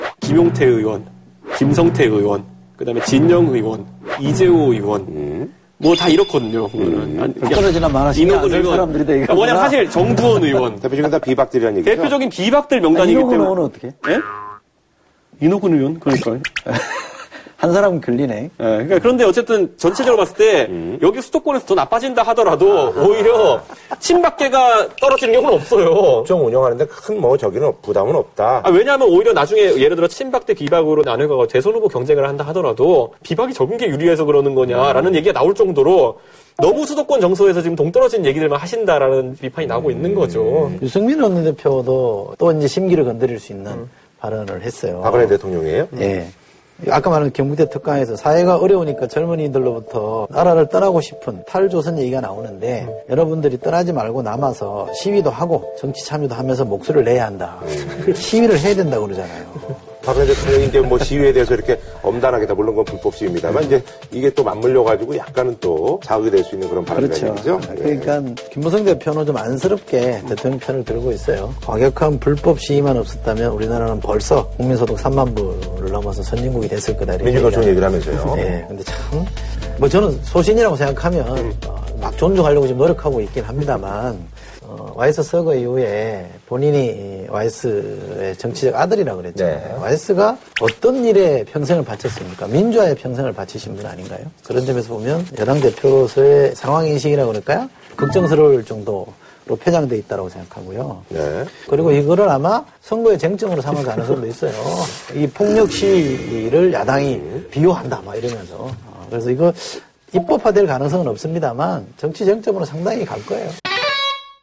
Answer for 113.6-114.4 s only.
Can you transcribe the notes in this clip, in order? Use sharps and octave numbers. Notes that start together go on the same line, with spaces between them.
F#4
G4
B4
D5
C#5